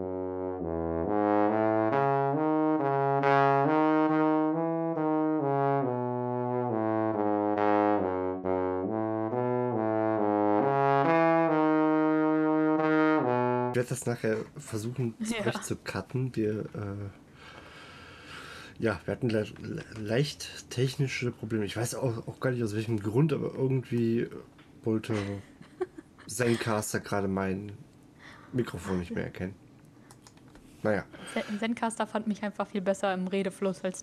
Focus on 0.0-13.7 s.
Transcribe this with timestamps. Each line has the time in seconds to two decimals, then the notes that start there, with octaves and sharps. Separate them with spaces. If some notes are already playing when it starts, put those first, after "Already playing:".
Already playing: F#2
0.62 E2
1.05 G#2
1.49 A2
1.92 C#3
2.35 D#3
2.79 C#3
3.22 C#3
3.66 D#3
4.09 D#3
4.53 E3
4.96 D#3
5.40 C#3
5.83 B2
6.70 A2
7.13 G#2
7.56 G#2
8.00 F#2
8.44 F#2
8.87 A2
9.31 B2
9.74 A2
10.18 G#2
10.61 C#3
11.04 E3
11.48 D#3
12.78 D#3
13.22 B2